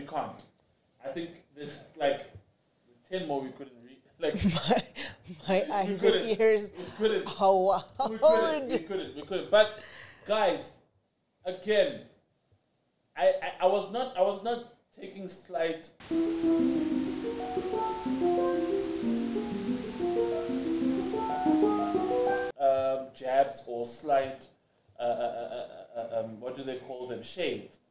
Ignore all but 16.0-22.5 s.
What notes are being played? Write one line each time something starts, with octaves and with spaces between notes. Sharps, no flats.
E4
G#4
E4
C4
D#4
C4
F#4
A#4
F#5
F#4
A4
F#4
C4
F4
C5
E4
G4
E4
A#3
C#4
G#4
G3
B3
A4
F4
A#4
E5
C4
E4
C4
F#4
A4
F#5
D#4
G#4
F5
F#4
B4
G5